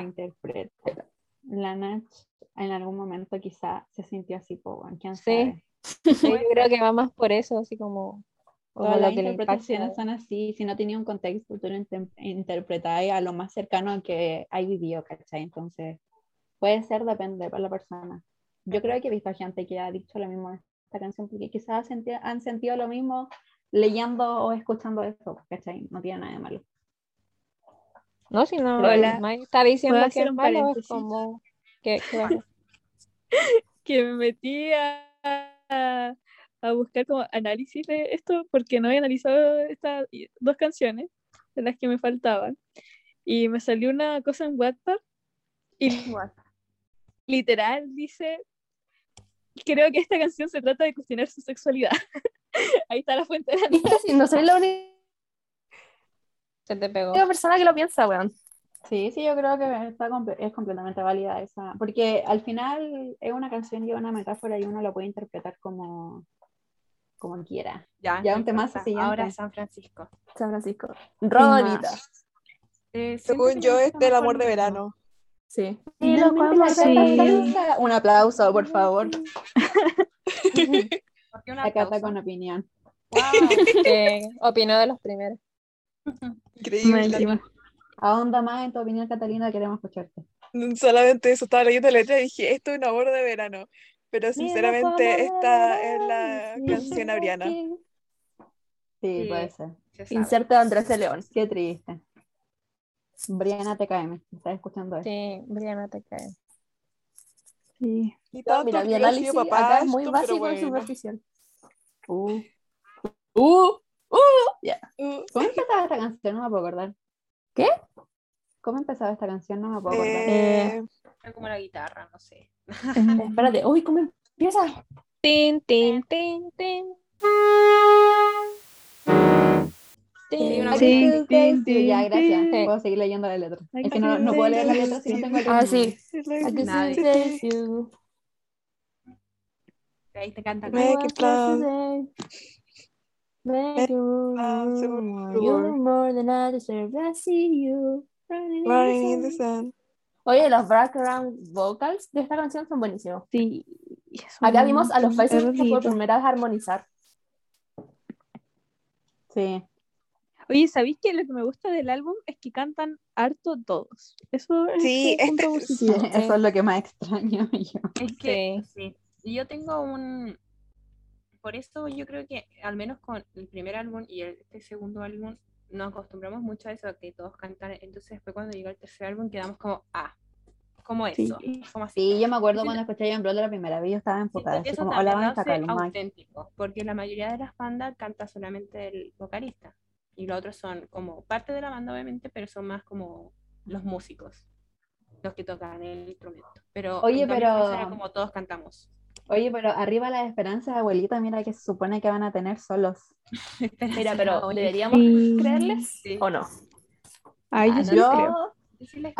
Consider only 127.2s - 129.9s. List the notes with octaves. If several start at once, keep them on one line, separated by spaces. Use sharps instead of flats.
G#4
E2 D#3 F#3 G#3 D4